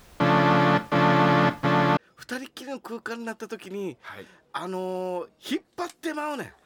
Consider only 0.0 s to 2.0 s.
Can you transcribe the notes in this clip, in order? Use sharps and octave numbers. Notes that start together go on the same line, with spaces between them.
C#3 F3 A3 D4
C#3 F3 A3 D4
C#3 F3 A3 D4